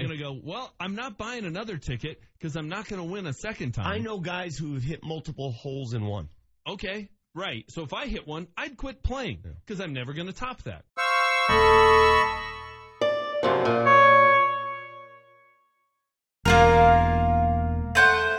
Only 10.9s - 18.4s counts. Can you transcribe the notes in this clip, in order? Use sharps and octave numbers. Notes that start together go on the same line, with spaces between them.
C5 F5 C#6 E6
D#1 A4 D#5 A5 B5
D5
F#2 C3 F3
A#2
C#5
E1 A#3 F4 A#4
A3 C5 F#5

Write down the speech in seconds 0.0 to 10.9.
You're going to go, "Well, I'm not buying another ticket because I'm not going to win a second time." I know guys who have hit multiple holes in one. Okay, right. So if I hit one, I'd quit playing because I'm never going to top that.